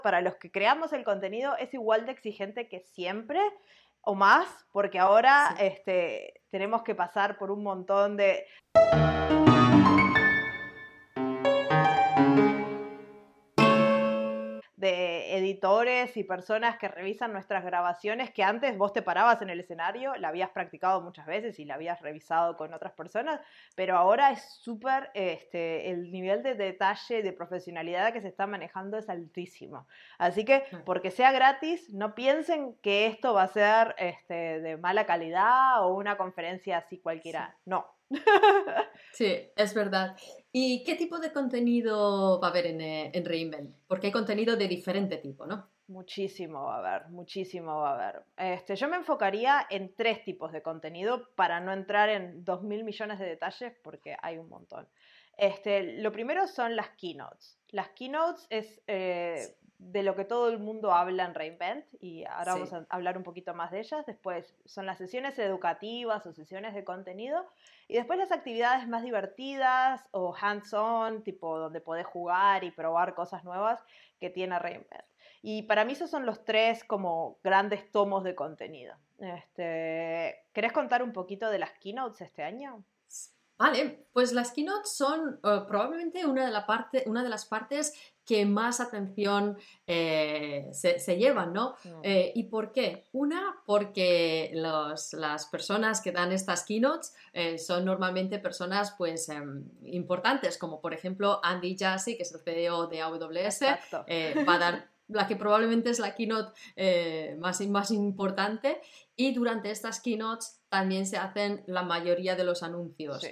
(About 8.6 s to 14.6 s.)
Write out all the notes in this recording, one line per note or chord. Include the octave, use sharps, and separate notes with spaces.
E5
D#2
D#4
B2
G2
C6
C#7
A6
C3
C#5
D#3
G5
G5
C#3
G#3
A3 C5 C#5